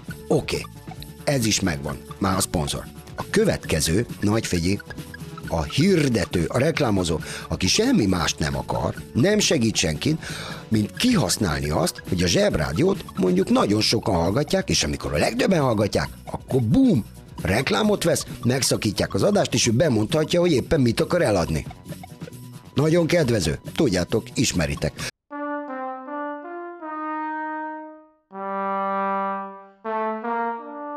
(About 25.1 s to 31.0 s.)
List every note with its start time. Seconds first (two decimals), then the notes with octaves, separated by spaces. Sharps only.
25.31 D4
25.68 C4
26.07 D4
26.44 F4
26.82 D#4
28.33 G3
29.85 A3
30.23 A#3
30.60 D4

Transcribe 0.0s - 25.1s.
Oké, okay, ez is megvan, már a szponzor. A következő, nagy figyelj, a hirdető, a reklámozó, aki semmi mást nem akar, nem segít senkin, mint kihasználni azt, hogy a zsebrádiót mondjuk nagyon sokan hallgatják, és amikor a legtöbben hallgatják, akkor bum, reklámot vesz, megszakítják az adást, és ő bemondhatja, hogy éppen mit akar eladni. Nagyon kedvező, tudjátok, ismeritek.